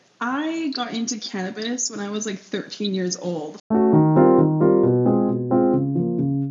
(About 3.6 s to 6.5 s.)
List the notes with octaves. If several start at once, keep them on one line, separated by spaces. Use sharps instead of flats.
A3 C#4 F#4
D#3
G3 C4 F4 A#4
D#3
G3 C4 F4 A#4
B2
G#3 C4 F4 G#4
B2
G#3 C4 F4 G#4
C#3
F3 A#3
C#3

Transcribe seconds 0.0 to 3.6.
I got into cannabis when I was like 13 years old.